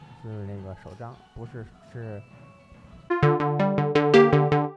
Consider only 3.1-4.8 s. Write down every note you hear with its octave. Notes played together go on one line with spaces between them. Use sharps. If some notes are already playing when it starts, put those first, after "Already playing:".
Already playing: F4
D3
D3
G3
D3
D3
A#3 G4
D3
D3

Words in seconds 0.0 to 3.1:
是那个手杖，不是是，